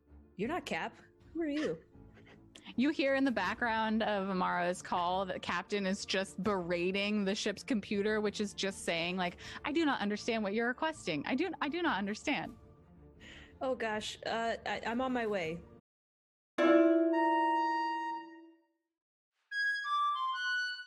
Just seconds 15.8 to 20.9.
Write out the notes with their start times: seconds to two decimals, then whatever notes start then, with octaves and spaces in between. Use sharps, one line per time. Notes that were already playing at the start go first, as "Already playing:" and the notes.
16.58 E4 F4 D5
17.13 A#5
19.51 G#6
19.84 D6
20.14 C6
20.34 F#6